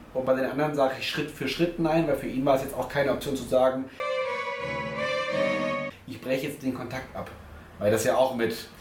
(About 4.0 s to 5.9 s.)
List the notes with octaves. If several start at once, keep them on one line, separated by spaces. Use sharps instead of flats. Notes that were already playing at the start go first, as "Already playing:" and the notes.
Already playing: C5 D5
B4 C#5
D2 C3 E3 A3 B4 C#5
C5 D5
D#2 D3 G3 B3 D#4 C#5 D#5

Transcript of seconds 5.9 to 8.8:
ich breche jetzt den Kontakt ab. Weil das ja auch mit